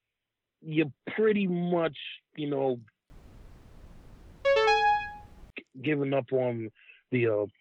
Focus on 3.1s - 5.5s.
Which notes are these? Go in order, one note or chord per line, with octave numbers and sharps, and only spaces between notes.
C#5
A4
G#5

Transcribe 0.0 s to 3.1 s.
you're pretty much, you know,